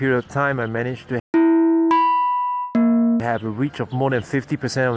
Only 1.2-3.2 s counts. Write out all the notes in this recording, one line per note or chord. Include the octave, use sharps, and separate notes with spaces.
E4
B5
A#3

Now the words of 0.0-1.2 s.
period of time, I managed to